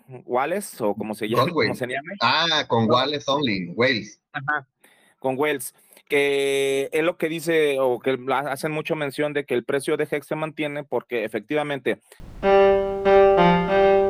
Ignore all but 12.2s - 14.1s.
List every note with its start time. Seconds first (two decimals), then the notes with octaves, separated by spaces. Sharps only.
12.43 G3
13.05 G3
13.38 F3
13.69 G3